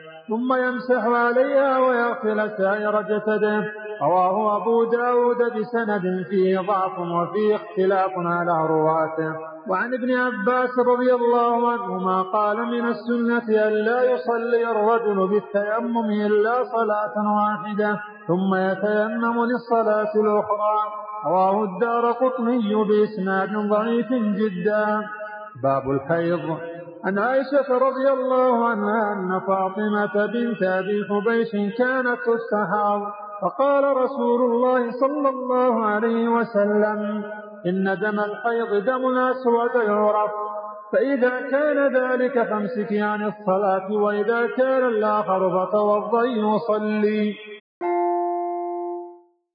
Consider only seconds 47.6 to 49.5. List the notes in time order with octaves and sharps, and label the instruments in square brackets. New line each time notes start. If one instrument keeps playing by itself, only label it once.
[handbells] F4 F5 A5